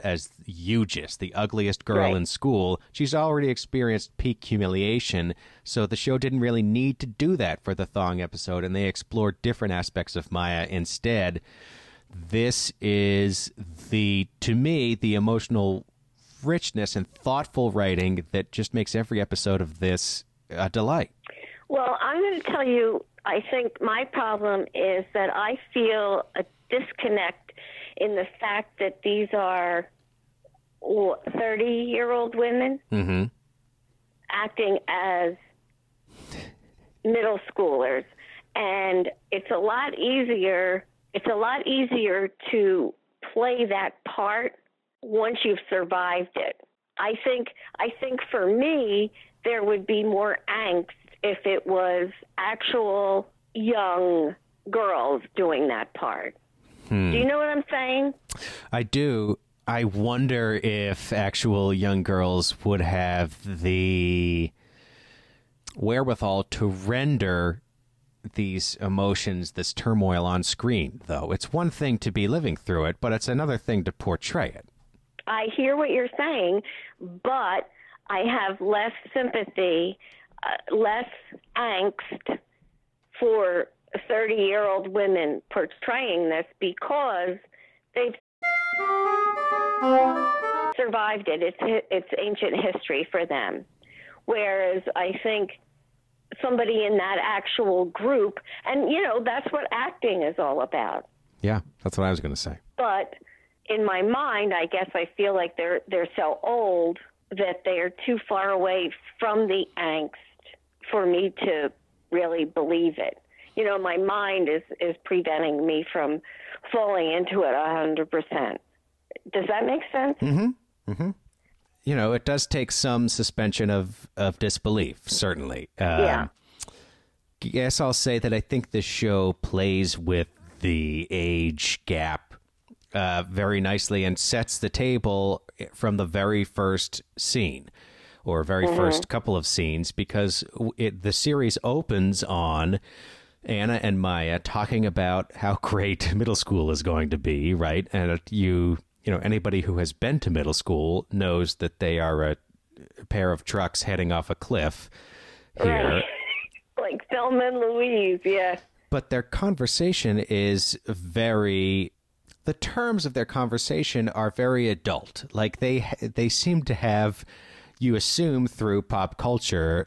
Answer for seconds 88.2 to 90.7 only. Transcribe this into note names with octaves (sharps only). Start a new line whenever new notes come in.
F5
G4
G#4
D5
G#4
C4
E4
D5
A4
D#4